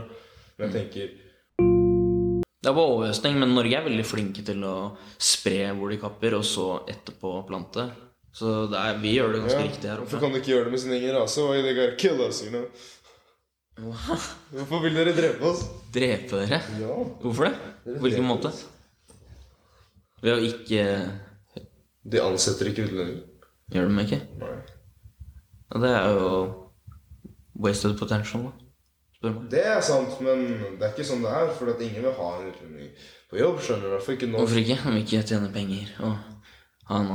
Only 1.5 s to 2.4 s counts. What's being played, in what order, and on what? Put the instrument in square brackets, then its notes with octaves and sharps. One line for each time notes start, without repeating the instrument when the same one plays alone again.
[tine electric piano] C2 A#2 F#3 A#3 F4